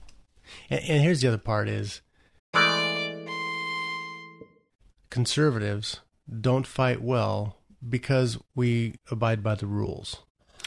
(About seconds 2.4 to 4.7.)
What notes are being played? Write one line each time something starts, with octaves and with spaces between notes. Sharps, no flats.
E3 G#3 A3 D5 D6
C6